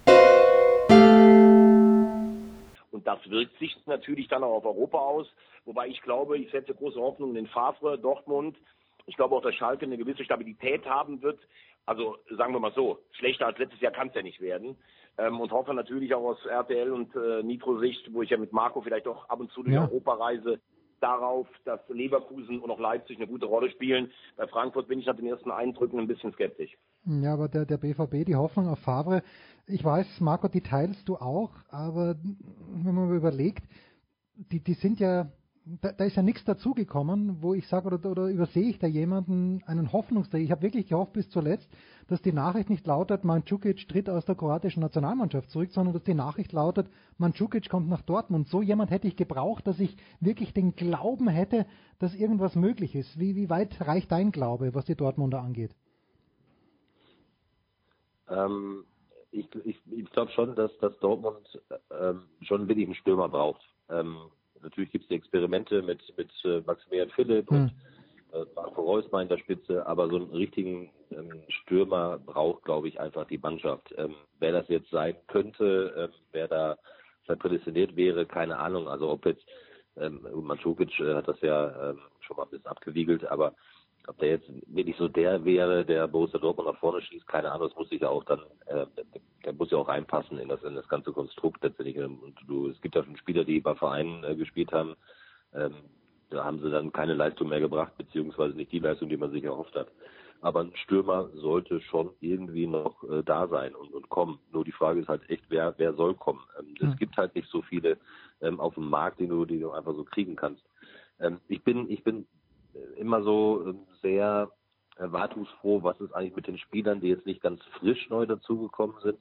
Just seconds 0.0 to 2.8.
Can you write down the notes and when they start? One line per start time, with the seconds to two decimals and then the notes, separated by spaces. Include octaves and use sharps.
0.07 F#4 B4 C5 D#5 F5
0.89 A3 G4 F5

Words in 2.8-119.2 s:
Und das wirkt sich natürlich dann auch auf Europa aus. Wobei ich glaube, ich setze große Hoffnung in Favre, Dortmund. Ich glaube auch, dass Schalke eine gewisse Stabilität haben wird. Also sagen wir mal so, schlechter als letztes Jahr kann es ja nicht werden. Ähm, und hoffe natürlich auch aus RTL und äh, Nitro-Sicht, wo ich ja mit Marco vielleicht auch ab und zu durch ja. Europa reise, darauf, dass Leverkusen und auch Leipzig eine gute Rolle spielen. Bei Frankfurt bin ich nach den ersten Eindrücken ein bisschen skeptisch. Ja, aber der, der BVB, die Hoffnung auf Favre, ich weiß, Marco, die teilst du auch, aber wenn man überlegt, die, die sind ja da, da ist ja nichts dazugekommen, wo ich sage, oder, oder übersehe ich da jemanden, einen Hoffnungsträger. Ich habe wirklich gehofft bis zuletzt, dass die Nachricht nicht lautet, Mandzukic tritt aus der kroatischen Nationalmannschaft zurück, sondern dass die Nachricht lautet, Mandzukic kommt nach Dortmund. So jemand hätte ich gebraucht, dass ich wirklich den Glauben hätte, dass irgendwas möglich ist. Wie, wie weit reicht dein Glaube, was die Dortmunder angeht? Ähm, ich ich, ich glaube schon, dass, dass Dortmund ähm, schon einen Stürmer braucht. Ähm, natürlich gibt es die Experimente mit, mit äh, Maximilian Philipp hm. und äh, Marco Reusmer in der Spitze, aber so einen richtigen ähm, Stürmer braucht, glaube ich, einfach die Mannschaft. Ähm, wer das jetzt sein könnte, ähm, wer da prädestiniert wäre, keine Ahnung. Also ob jetzt ähm, Mandzukic äh, hat das ja ähm, schon mal ein bisschen abgewiegelt, aber ob der jetzt wirklich so der wäre, der Borussia Dortmund nach vorne schießt, keine Ahnung, das muss sich ja auch dann, äh, der muss ja auch reinpassen in das, in das ganze Konstrukt letztendlich. Und du, es gibt ja schon Spieler, die bei Vereinen äh, gespielt haben, ähm, da haben sie dann keine Leistung mehr gebracht, beziehungsweise nicht die Leistung, die man sich erhofft hat. Aber ein Stürmer sollte schon irgendwie noch äh, da sein und, und kommen. Nur die Frage ist halt echt, wer, wer soll kommen? Ähm, es gibt halt nicht so viele ähm, auf dem Markt, die du, die du einfach so kriegen kannst. Ähm, ich bin, ich bin immer so ähm, sehr erwartungsfroh, was ist eigentlich mit den Spielern, die jetzt nicht ganz frisch neu dazugekommen sind,